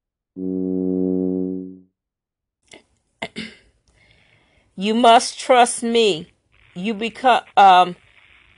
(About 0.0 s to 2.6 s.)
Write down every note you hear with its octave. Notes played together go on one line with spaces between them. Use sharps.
F#2